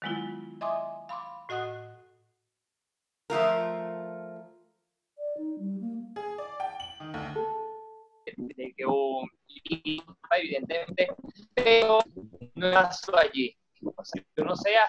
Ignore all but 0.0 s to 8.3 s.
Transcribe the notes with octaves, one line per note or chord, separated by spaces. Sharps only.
D#3 F#3 G#3 B3 E4 F4
D#5 E5 G#5 C6 D6 D#6
F5 B5 C6 D6
A2 F#4 D#5 F#5 D#6 F#6
F3 A3 F4 A#4
D5
D#4
G3
A#3
G#4
D5
G5
F#7
D#3
D2
A4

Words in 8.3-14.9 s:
que evidentemente, pero no pasó allí. O sea, no sé